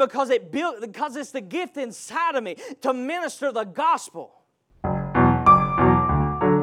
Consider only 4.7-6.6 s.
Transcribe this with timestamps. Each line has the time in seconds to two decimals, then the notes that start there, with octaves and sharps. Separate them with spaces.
4.84 F#1
5.15 E2 B2 F#3
5.46 F#1 D6
5.78 E2 B2 F#3
6.09 D2
6.41 D3 F#3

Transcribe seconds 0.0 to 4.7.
Because it built because it's the gift inside of me to minister the gospel.